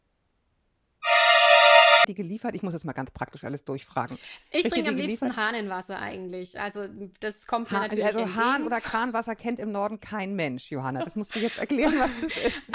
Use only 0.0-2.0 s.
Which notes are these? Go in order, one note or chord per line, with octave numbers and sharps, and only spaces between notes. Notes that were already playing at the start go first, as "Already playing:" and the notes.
D5 E5 F5 A#5 D6 D#6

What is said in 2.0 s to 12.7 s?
die geliefert. Ich muss jetzt mal ganz praktisch alles durchfragen. Ich trinke am liebsten Hahnenwasser eigentlich. Also das kommt mir ha natürlich Also Hahn oder Kranwasser kennt im Norden kein Mensch, Johanna. Das musst du jetzt erklären, was das ist.